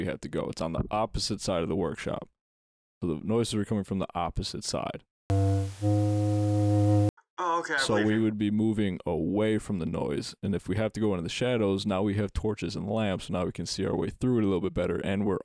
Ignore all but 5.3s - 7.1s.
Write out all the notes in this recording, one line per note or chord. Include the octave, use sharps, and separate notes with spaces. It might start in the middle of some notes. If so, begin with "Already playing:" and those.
Already playing: G2
G#2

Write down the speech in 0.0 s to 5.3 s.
have to go. It's on the opposite side of the workshop. So the noises are coming from the opposite side.